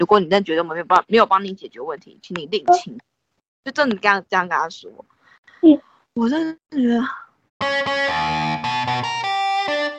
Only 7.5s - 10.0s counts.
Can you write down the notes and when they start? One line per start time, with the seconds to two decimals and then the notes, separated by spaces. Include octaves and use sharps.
7.62 C#4
7.87 C#4
8.07 D#2
8.64 B2
8.87 B2
9.04 A#4
9.24 G4
9.68 D4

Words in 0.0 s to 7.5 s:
如果你真的觉得我们没有帮没有帮你解决问题，请你另请。就真的这样这样跟他说。嗯，我真的觉得，